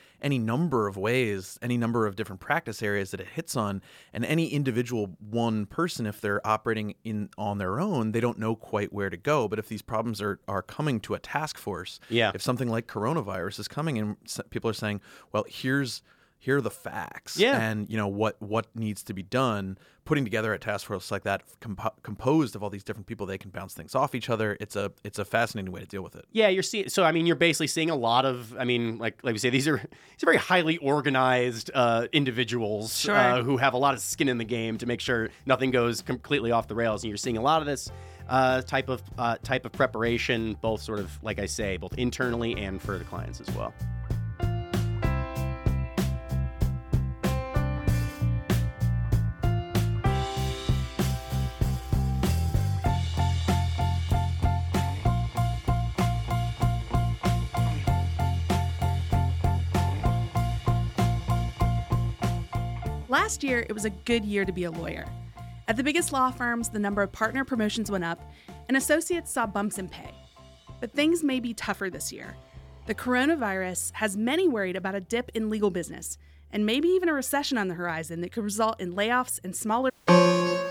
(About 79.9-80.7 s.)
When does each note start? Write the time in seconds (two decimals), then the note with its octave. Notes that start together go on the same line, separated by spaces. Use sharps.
80.08 F3 C#5